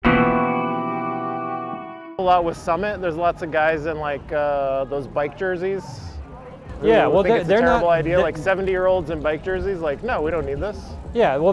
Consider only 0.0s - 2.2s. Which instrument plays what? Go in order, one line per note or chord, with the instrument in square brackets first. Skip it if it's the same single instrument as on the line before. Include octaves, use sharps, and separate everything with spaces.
[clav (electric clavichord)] B2 E3 F3 [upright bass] A#3 C#4 [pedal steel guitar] E4 F#4 [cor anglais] G4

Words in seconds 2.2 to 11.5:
lot with Summit. There's lots of guys in like uh, those bike jerseys. Yeah, well, think they're- it's they're a not- terrible idea. like 70 year olds in bike jerseys, like, no, we don't need this. Yeah, well,